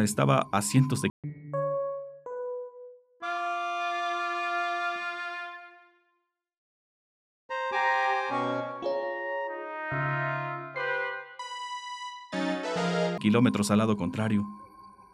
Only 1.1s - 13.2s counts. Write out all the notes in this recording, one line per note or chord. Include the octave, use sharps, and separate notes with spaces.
D3
C#5
B4
F4 F5 D6
C5 A#5
G4 C5 G#5 A#5 D6
B2 C#4 C#6
F4 G#4 C#5 A#5
D#4
C#3 F4 E5
G4 B4 C5 C7
B5
F#3 C#4 D#4 A6
A4 B4 E5
F3 G#4 A#4 D#5 F5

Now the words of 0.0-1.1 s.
estaba a cientos de